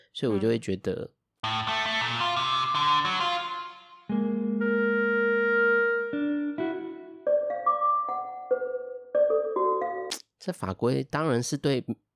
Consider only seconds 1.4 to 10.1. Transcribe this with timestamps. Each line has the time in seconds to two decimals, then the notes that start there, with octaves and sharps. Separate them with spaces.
1.44 A2
1.68 A3
1.86 A3
2.01 A#2
2.20 F4
2.36 C3
2.75 D3
3.05 F#3
3.20 F4
4.09 G#3 A#3
4.61 A#4
6.13 D4
6.58 E4 F#4
7.27 D5
7.50 F5
7.66 D6
8.09 F#5
8.51 B4
9.15 D5
9.30 A4
9.56 F#4
9.82 F5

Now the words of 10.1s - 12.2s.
这法规当然是对。